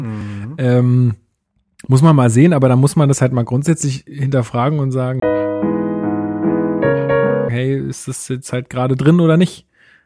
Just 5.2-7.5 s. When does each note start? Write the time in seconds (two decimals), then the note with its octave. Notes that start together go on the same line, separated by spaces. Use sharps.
5.22 G#2 B4 D#5
5.62 E3 G#3 B3
6.03 G#2
6.42 E3 G#3 B3
6.82 C#3 A#4 C#5
7.09 A#4 C#5
7.23 G#3 B3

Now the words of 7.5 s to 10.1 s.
hey, ist das jetzt halt gerade drin oder nicht?